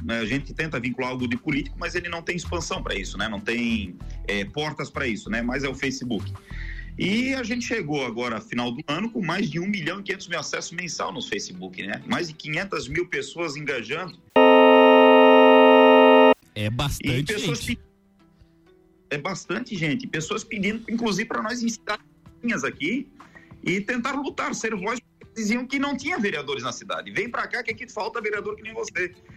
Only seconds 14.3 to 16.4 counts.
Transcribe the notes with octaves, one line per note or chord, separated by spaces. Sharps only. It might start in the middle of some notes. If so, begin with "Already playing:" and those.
C4 A4 D#5 A#5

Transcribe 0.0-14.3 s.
Né? A gente tenta vincular algo de político, mas ele não tem expansão para isso, né? Não tem é, portas para isso, né? Mas é o Facebook. E a gente chegou agora, final do ano, com mais de 1 milhão e 500 mil acessos mensal no Facebook, né? Mais de 500 mil pessoas engajando.